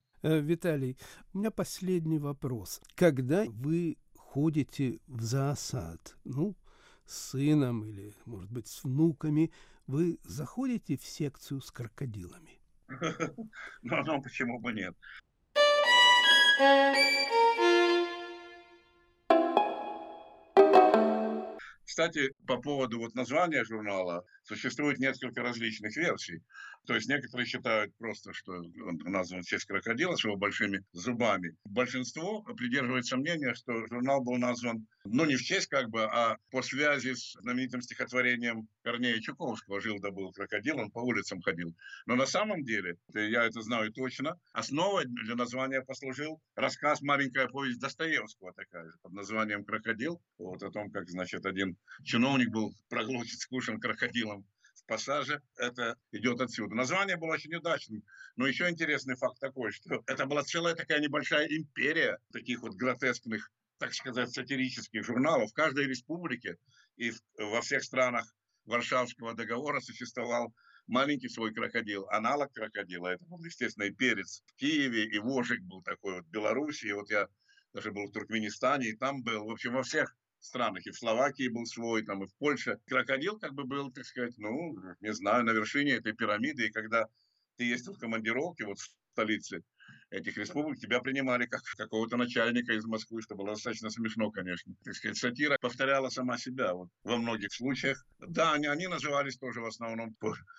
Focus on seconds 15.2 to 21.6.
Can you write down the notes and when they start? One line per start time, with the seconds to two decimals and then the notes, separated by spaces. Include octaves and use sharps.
15.56 D5
15.86 B5
16.25 G#6
16.60 C#4
16.96 D7
17.30 A#4
17.59 F4
19.30 C4 E4 F4
19.57 G#5
20.57 D#4 G4
20.73 D#4 F#4 C5
20.94 A3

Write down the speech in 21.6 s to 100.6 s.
Кстати, по поводу вот названия журнала существует несколько различных версий. То есть некоторые считают просто, что он назван в честь крокодила с его большими зубами. Большинство придерживается мнения, что журнал был назван, ну, не в честь как бы, а по связи с знаменитым стихотворением Корнея Чуковского «Жил да был крокодил», он по улицам ходил. Но на самом деле, я это знаю точно, основой для названия послужил рассказ «Маленькая повесть» Достоевского такая же, под названием «Крокодил». Вот о том, как, значит, один чиновник был проглочен, скушен крокодилом пассаже. Это идет отсюда. Название было очень удачным. Но еще интересный факт такой, что это была целая такая небольшая империя таких вот гротескных, так сказать, сатирических журналов. В каждой республике и во всех странах Варшавского договора существовал маленький свой крокодил, аналог крокодила. Это был, естественно, и перец в Киеве, и вожик был такой вот в Белоруссии. Вот я даже был в Туркменистане, и там был. В общем, во всех странах. И в Словакии был свой, там, и в Польше. Крокодил как бы был, так сказать, ну, не знаю, на вершине этой пирамиды. И когда ты ездил в командировке вот в столице этих республик, тебя принимали как какого-то начальника из Москвы, что было достаточно смешно, конечно. Так сказать, сатира повторяла сама себя вот, во многих случаях. Да, они, они назывались тоже в основном по